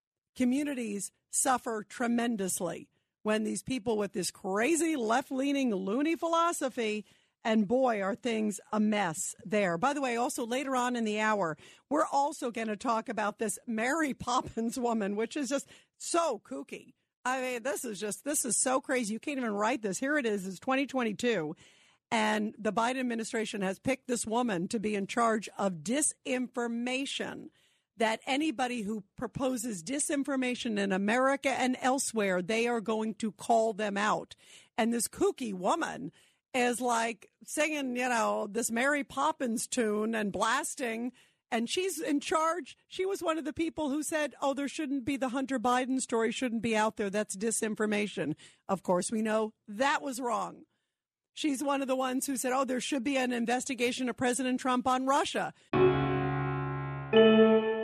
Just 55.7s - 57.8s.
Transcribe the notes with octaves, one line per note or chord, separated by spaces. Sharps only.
C#2 F#4
A3 A4 D#7 F#7